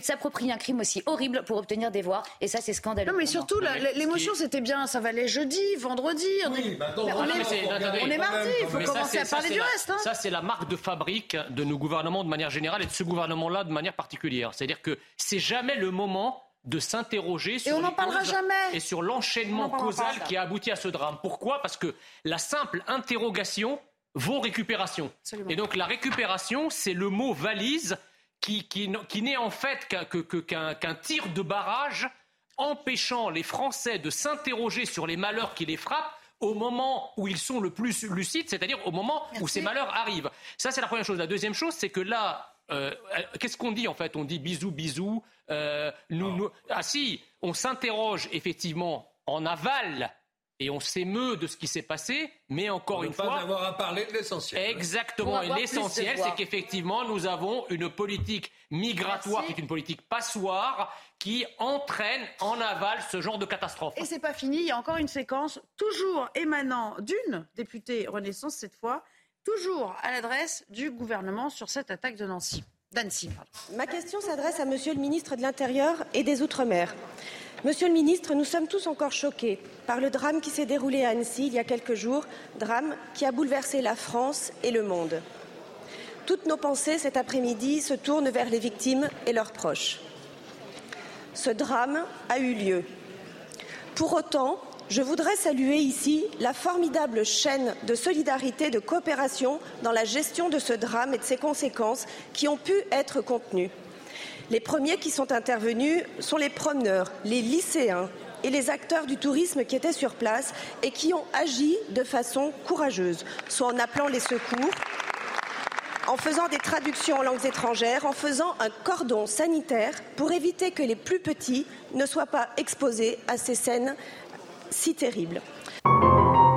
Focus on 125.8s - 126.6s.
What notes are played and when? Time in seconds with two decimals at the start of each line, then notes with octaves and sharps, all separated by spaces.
125.85 F1 C#6
126.02 F2 C6
126.17 C3 B5
126.34 A#5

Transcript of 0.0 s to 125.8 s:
de s'approprier un crime aussi horrible pour obtenir des voix. Et ça, c'est scandaleux. Non, mais surtout, l'émotion, c'était bien, ça valait jeudi, vendredi. On est, on est, mardi, il faut commencer à parler du reste. Hein. Ça, c'est la marque de fabrique de nos gouvernements de manière générale et de ce gouvernement-là de manière particulière. C'est-à-dire que c'est jamais le moment de s'interroger sur, et et sur l'enchaînement causal qui a abouti à ce drame. Pourquoi? Parce que la simple interrogation vaut récupération. Et donc la récupération, c'est le mot valise qui, n'est en fait qu'un tir de barrage empêchant les Français de s'interroger sur les malheurs qui les frappent au moment où ils sont le plus lucides, c'est-à-dire au moment où ces malheurs arrivent. Ça, c'est la première chose. La deuxième chose, c'est que là, euh, qu'est-ce qu'on dit en fait? On dit bisous, bisous. Euh, nous, ah si, on s'interroge effectivement en aval et on s'émeut de ce qui s'est passé, mais encore une fois. Pas avoir à parler de l'essentiel. Exactement. Et l'essentiel, c'est qu'effectivement, nous avons une politique migratoire qui est une politique passoire qui entraîne en aval ce genre de catastrophe. Et c'est pas fini. Il y a encore une séquence, toujours émanant d'une députée Renaissance cette fois, toujours à l'adresse du gouvernement sur cette attaque de Nancy. D'Annecy, Ma question s'adresse à Monsieur le ministre de l'Intérieur et des Outre-mer. Monsieur le ministre, nous sommes tous encore choqués par le drame qui s'est déroulé à Annecy il y a quelques jours, drame qui a bouleversé la France et le monde. Toutes nos pensées cet après-midi se tournent vers les victimes et leurs proches. Ce drame a eu lieu. Pour autant, je voudrais saluer ici la formidable chaîne de solidarité de coopération dans la gestion de ce drame et de ses conséquences qui ont pu être contenues. Les premiers qui sont intervenus sont les promeneurs, les lycéens et les acteurs du tourisme qui étaient sur place et qui ont agi de façon courageuse, soit en appelant les secours, en faisant des traductions en langues étrangères, en faisant un cordon sanitaire pour éviter que les plus petits ne soient pas exposés à ces scènes si terrible.